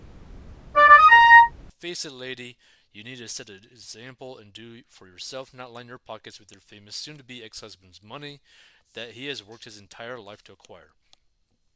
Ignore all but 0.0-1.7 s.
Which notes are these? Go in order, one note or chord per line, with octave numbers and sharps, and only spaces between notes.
D5
D5
D#6
A#5